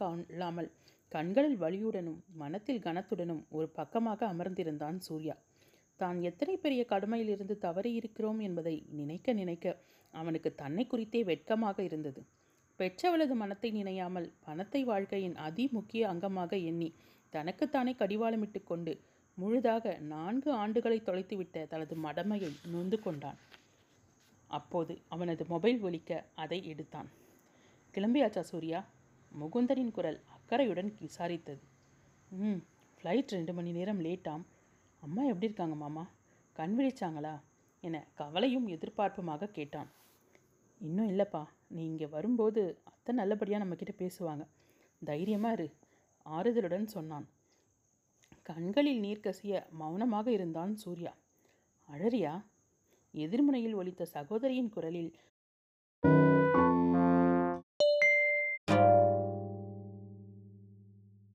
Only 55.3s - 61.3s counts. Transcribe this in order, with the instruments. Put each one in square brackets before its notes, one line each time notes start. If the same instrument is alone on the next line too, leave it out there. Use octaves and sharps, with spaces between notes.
[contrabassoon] F#2 [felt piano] D#3 [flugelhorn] B4
[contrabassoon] F2 [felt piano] A5 C#6
[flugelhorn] F3
[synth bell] D5
[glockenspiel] C7
[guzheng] G#2 G3 F4 D5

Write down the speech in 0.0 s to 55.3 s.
காணாமல் கண்களில் வலியுடனும் மனத்தில் கனத்துடனும் ஒரு பக்கமாக அமர்ந்திருந்தான் சூர்யா. தான் எத்தனை பெரிய கடுமையிலிருந்து தவறி இருக்கிறோம் என்பதை நினைக்க நினைக்க அவனுக்கு தன்னை குறித்தே வெட்கமாக இருந்தது. பெற்றவளது மனத்தை நினையாமல் பணத்தை வாழ்க்கையின் அதி முக்கிய அங்கமாக எண்ணி தனக்குத்தானே கடிவாளமிட்டு கொண்டு முழுதாக நான்கு ஆண்டுகளை தொலைத்துவிட்ட தனது மடமையை நொந்து கொண்டான். அப்போது அவனது மொபைல் ஒலிக்க அதை எடுத்தான். கிளம்பியாச்சா சூர்யா? முகுந்தனின் குரல் அக்கறையுடன் விசாரித்தது. ம் ஃப்ளைட் ரெண்டு மணி நேரம் லேட்டாம் அம்மா எப்படி இருக்காங்க மாமா? கண் விழிச்சாங்களா? என கவலையும் எதிர்பார்ப்புமாக கேட்டான். இன்னும் இல்லைப்பா நீ இங்கே வரும்போது அத்தை நல்லபடியாக நம்மக்கிட்ட பேசுவாங்க. தைரியமாக இரு ஆறுதலுடன் சொன்னான். கண்களில் நீர் கசிய மௌனமாக இருந்தான் சூர்யா. அழறியா? எதிர்முனையில் ஒலித்த சகோதரியின் குரலில்